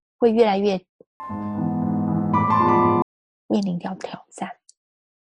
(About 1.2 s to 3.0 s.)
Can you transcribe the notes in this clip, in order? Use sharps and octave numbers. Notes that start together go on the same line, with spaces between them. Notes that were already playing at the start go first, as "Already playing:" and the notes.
Already playing: A5 C6
G#2
E3 B3
G#2
E3 B3
A2 B5 D6
A5 C6
F3 G#3 B3
B5 D6
A2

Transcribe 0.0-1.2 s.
会越来越